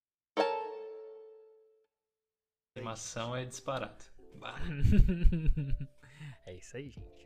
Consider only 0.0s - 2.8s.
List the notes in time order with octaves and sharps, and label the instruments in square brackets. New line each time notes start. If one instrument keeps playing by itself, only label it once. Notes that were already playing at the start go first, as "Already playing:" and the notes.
[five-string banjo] A4 A#4 C#5 F5 A5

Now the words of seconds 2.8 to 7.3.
animação é disparado. É isso aí, gente.